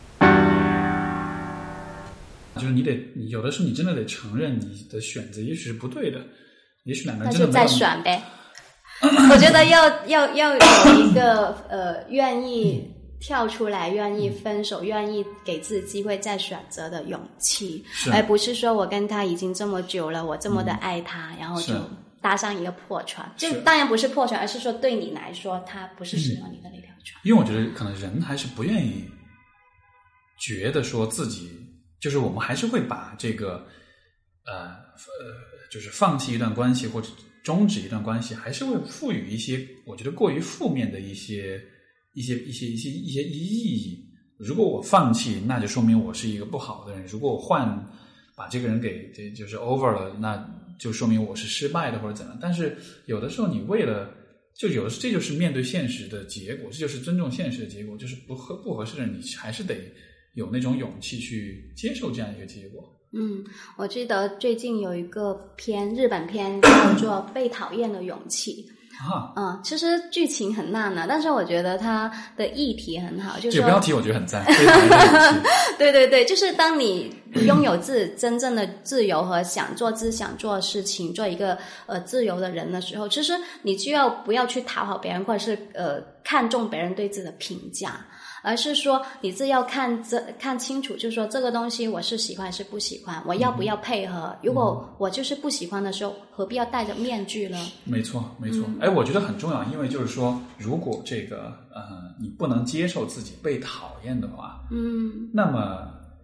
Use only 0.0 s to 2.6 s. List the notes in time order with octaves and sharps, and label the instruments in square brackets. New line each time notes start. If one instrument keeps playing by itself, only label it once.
[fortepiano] E2 G2 G3 F#4 F#5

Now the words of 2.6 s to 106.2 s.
就是你得，你有的时候你真的得承认你的选择也许是不对的，也许两个人真的没有选呗。我觉得 要要要有一个呃愿意跳出来、愿意分手、愿意给自己机会再选择的勇气，而不是说我跟他已经这么久了，我这么的爱他，然后就搭上一个破船。就当然不是破船，而是说对你来说，他不是适合你的那条船。因为我觉得可能人还是不愿意觉得说自己，就是我们还是会把这个呃呃，就是放弃一段关系或者终止一段关系，还是会赋予一些我觉得过于负面的一些一些一些一些一些意义。如果我放弃，那就说明我是一个不好的人；如果我换 把这个人给这就是 over 了，那就说明我是失败的或者怎样。但是有的时候，你为了就有的这就是面对现实的结果，这就是尊重现实的结果，就是不合不合适的人，你还是得有那种勇气去接受这样一个结果。嗯，我记得最近有一个片，日本片叫做《被讨厌的勇气》。啊，嗯，其实剧情很烂的，但是我觉得它的议题很好，就是标题我觉得很赞。对对对，就是当你拥有自真正的自由和想做自己想做的事情，做一个呃自由的人的时候，其实你就要不要去讨好别人，或者是呃看重别人对自己的评价。而是说你自己要看这看清楚，就是说这个东西我是喜欢还是不喜欢，我要不要配合？如果我就是不喜欢的时候，何必要戴着面具呢？没错，没错。嗯哎，我觉得很重要，因为就是说，如果这个呃你不能接受自己被讨厌的话，嗯那么